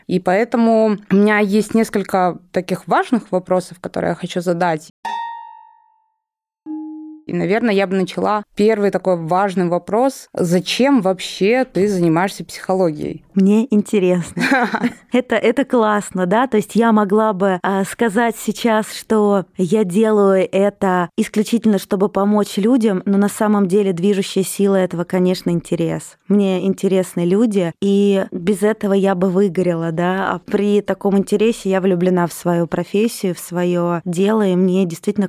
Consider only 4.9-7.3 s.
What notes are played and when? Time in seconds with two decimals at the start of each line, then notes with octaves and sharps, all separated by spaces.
5.05 A5 A#5
6.66 D#4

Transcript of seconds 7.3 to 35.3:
И, наверное, я бы начала первый такой важный важный вопрос. Зачем вообще ты занимаешься психологией? Мне интересно. это, это классно, да? То есть я могла бы а, сказать сейчас, что я делаю это исключительно, чтобы помочь людям, но на самом деле движущая сила этого, конечно, интерес. Мне интересны люди, и без этого я бы выгорела, да? А при таком интересе я влюблена в свою профессию, в свое дело, и мне действительно